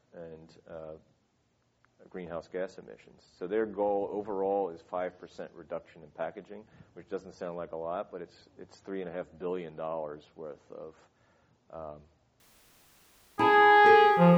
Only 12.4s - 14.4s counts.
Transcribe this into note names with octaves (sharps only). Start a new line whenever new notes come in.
E4 G#4 A5
G4 A4
F3